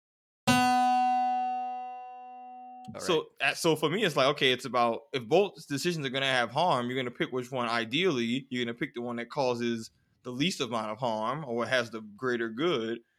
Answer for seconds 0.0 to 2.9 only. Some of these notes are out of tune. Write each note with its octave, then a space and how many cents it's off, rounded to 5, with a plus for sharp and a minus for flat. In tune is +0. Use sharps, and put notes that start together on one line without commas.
B3 +20